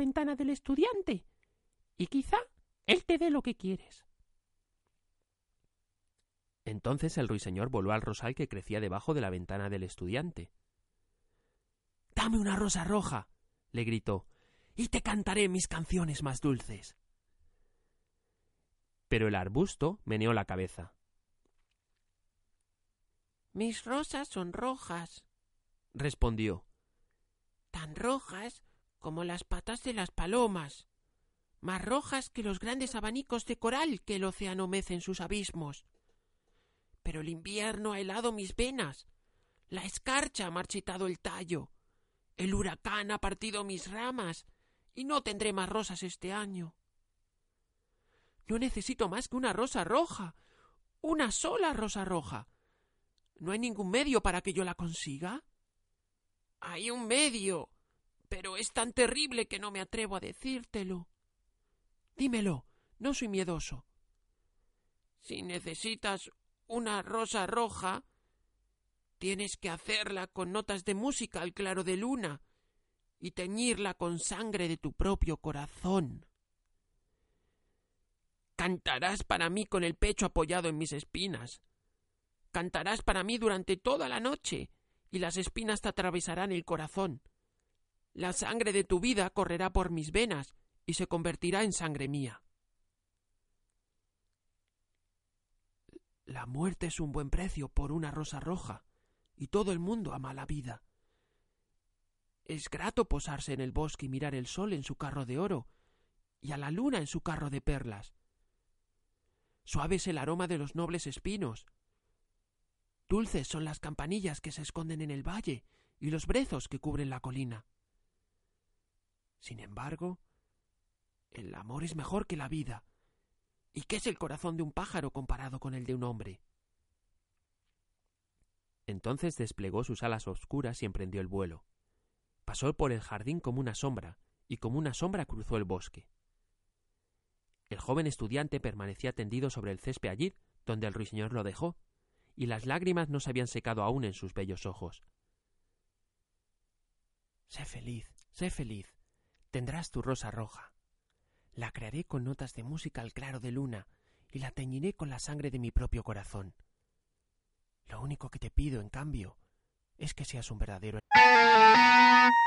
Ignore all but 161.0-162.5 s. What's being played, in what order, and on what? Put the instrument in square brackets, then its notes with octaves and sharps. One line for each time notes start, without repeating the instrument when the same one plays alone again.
[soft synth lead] G#5
[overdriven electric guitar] B3 [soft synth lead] A5
[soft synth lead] A5
[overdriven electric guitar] A#3
[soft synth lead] A5
[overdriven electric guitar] A3 [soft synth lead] A5
[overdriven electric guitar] B3 [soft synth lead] A#5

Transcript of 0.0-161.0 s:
ventana del estudiante, y quizá él te dé lo que quieres. Entonces el ruiseñor voló al rosal que crecía debajo de la ventana del estudiante. Dame una rosa roja, le gritó, y te cantaré mis canciones más dulces. Pero el arbusto meneó la cabeza. Mis rosas son rojas, respondió. Tan rojas como las patas de las palomas, más rojas que los grandes abanicos de coral que el océano mece en sus abismos. Pero el invierno ha helado mis venas, la escarcha ha marchitado el tallo, el huracán ha partido mis ramas, y no tendré más rosas este año. No necesito más que una rosa roja, una sola rosa roja. ¿No hay ningún medio para que yo la consiga? Hay un medio, pero es tan terrible que no me atrevo a decírtelo. Dímelo, no soy miedoso. Si necesitas una rosa roja, tienes que hacerla con notas de música al claro de luna y teñirla con sangre de tu propio corazón. Cantarás para mí con el pecho apoyado en mis espinas. Cantarás para mí durante toda la noche, y las espinas te atravesarán el corazón. La sangre de tu vida correrá por mis venas y se convertirá en sangre mía. La muerte es un buen precio por una rosa roja, y todo el mundo ama la vida. Es grato posarse en el bosque y mirar el sol en su carro de oro, y a la luna en su carro de perlas. Suave es el aroma de los nobles espinos. Dulces son las campanillas que se esconden en el valle y los brezos que cubren la colina. Sin embargo, el amor es mejor que la vida. ¿Y qué es el corazón de un pájaro comparado con el de un hombre? Entonces desplegó sus alas oscuras y emprendió el vuelo. Pasó por el jardín como una sombra, y como una sombra cruzó el bosque. El joven estudiante permanecía tendido sobre el césped allí donde el ruiseñor lo dejó, y las lágrimas no se habían secado aún en sus bellos ojos. Sé feliz, sé feliz. Tendrás tu rosa roja. La crearé con notas de música al claro de luna, y la teñiré con la sangre de mi propio corazón. Lo único que te pido, en cambio, es que seas un verdadero